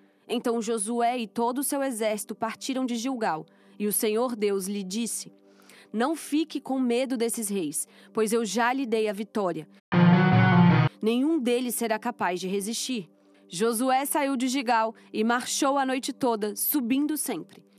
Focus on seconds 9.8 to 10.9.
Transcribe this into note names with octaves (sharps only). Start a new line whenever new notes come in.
B2 D#3 F3
F#3
A#2 C#3 F#3
F3
B2 D#3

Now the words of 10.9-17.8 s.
Nenhum deles será capaz de resistir. Josué saiu de Gilgal e marchou a noite toda, subindo sempre.